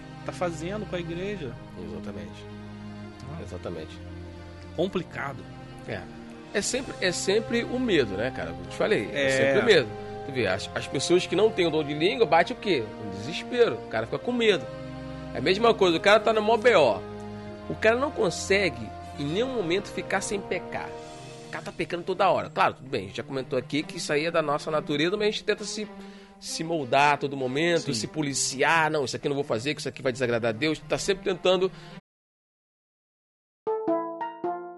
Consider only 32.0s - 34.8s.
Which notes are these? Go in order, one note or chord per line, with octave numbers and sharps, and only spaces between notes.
A4
E4
A#5
F4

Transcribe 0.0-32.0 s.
tá fazendo com a igreja. Exatamente. Exatamente. Complicado. É. É sempre, é sempre o medo, né, cara? Eu te falei. É, É. sempre o medo. Tu vê, as, as pessoas que não têm o dom de língua bate o quê? Um desespero. O cara fica com medo. É a mesma coisa, o cara tá no mó BO. O cara não consegue em nenhum momento ficar sem pecar. O cara tá pecando toda hora. Claro, tudo bem, a gente já comentou aqui que isso aí é da nossa natureza, mas a gente tenta se, se moldar a todo momento, Sim. se policiar. Não, isso aqui eu não vou fazer, que isso aqui vai desagradar a Deus. Tá sempre tentando